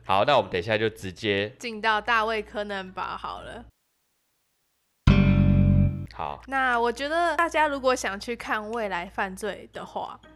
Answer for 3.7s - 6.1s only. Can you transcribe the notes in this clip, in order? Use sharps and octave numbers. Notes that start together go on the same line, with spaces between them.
F#1 G3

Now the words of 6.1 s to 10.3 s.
好，那我觉得大家如果想去看未来犯罪的话，